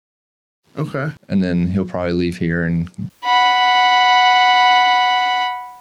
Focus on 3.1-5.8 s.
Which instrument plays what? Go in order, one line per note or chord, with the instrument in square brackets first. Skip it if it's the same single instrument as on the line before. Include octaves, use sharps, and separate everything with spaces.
[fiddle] F#5 B5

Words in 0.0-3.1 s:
Okay. and then he'll probably leave here and